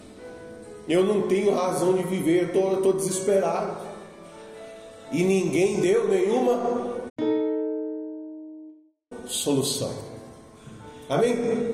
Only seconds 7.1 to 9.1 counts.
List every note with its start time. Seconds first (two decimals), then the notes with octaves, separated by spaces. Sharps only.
7.18 D#4 A4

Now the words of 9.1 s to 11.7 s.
solução. Amém?